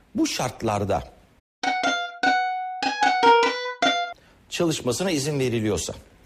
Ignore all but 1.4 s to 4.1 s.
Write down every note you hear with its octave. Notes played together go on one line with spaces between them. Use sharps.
F#5
F5
F#5
G#5
F#5
A#4
B4
F5